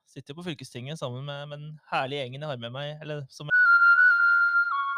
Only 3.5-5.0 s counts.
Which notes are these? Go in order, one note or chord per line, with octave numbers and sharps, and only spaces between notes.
F#6
F6
F6
F#6
F6
C#6